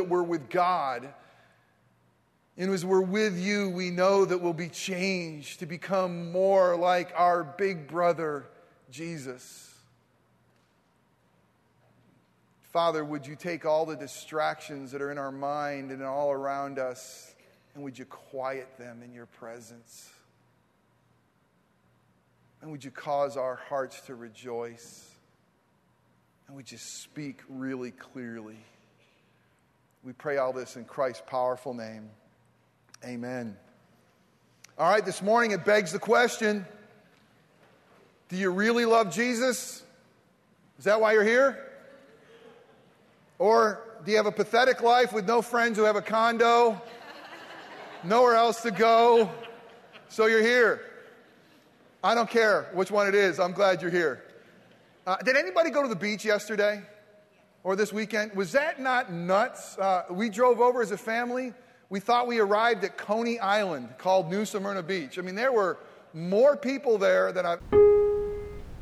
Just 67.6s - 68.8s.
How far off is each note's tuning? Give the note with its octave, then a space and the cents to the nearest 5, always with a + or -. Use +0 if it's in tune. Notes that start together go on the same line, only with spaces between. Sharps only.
G#4 -10